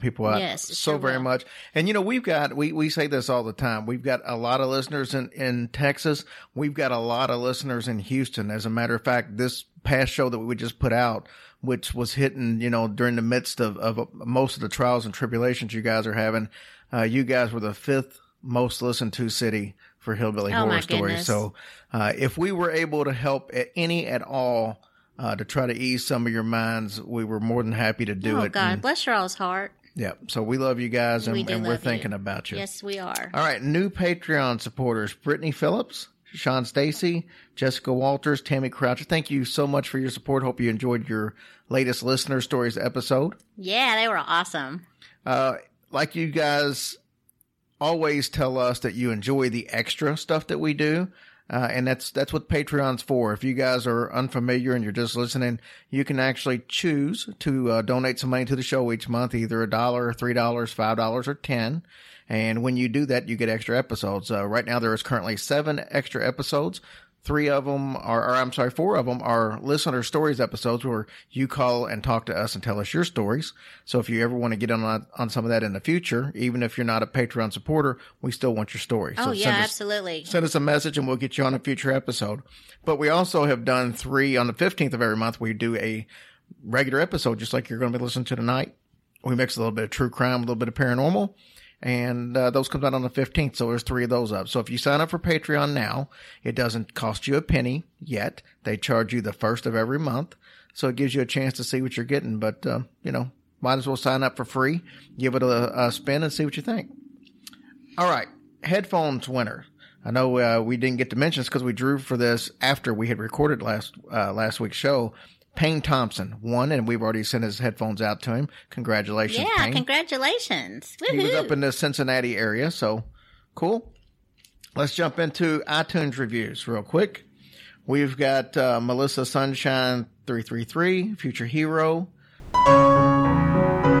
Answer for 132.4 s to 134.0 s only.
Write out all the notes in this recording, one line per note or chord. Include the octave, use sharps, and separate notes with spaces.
B5
C#3 C#5 C#6
C#3
E2
F#3
C#3 B4 B5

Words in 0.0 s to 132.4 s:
people out Yes, so sure very will. much. And you know, we've got we we say this all the time. We've got a lot of listeners in in Texas. We've got a lot of listeners in Houston. As a matter of fact, this past show that we just put out, which was hitting, you know, during the midst of of most of the trials and tribulations you guys are having, uh, you guys were the fifth most listened to city for Hillbilly Oh, Horror Stories. So, uh, if we were able to help at any at all, uh, to try to ease some of your minds, we were more than happy to do oh, it. Oh, God, And, bless your all's heart. yeah. So we love you guys and, we and we're love you. thinking about you. Yes, we are. All right. New Patreon supporters, Brittany Phillips, Sean Stacy, Jessica Walters, Tammy Croucher. Thank you so much for your support. Hope you enjoyed your latest listener stories episode. Yeah, they were awesome. Uh, like you guys always tell us that you enjoy the extra stuff that we do. Uh, and that's, that's what Patreon's for. If you guys are unfamiliar and you're just listening, you can actually choose to, uh, donate some money to the show each month, either a dollar, three dollars, five dollars, or ten. And when you do that, you get extra episodes. Uh, right now there is currently seven extra episodes. Three of them are, or I'm sorry, four of them are listener stories episodes where you call and talk to us and tell us your stories. So if you ever want to get on on some of that in the future, even if you're not a Patreon supporter, we still want your story. Oh, so yeah, send us, absolutely. Send us a message and we'll get you on a future episode. But we also have done three on the 15th of every month. We do a regular episode, just like you're going to be listening to tonight. We mix a little bit of true crime, a little bit of paranormal, and uh, those comes out on the 15th. So there's three of those up. So if you sign up for Patreon now, it doesn't cost you a penny yet. They charge you the first of every month. So it gives you a chance to see what you're getting. But, uh, you know, might as well sign up for free. Give it a, a spin and see what you think. All right. Headphones winner. I know uh, we didn't get to mention this because we drew for this after we had recorded last uh, last week's show. Payne Thompson won, and we've already sent his headphones out to him. Congratulations, Yeah, Payne. congratulations. he was up in the Cincinnati area, so cool. Let's jump into iTunes reviews real quick. We've got uh, Melissa Sunshine three three three, Future Hero,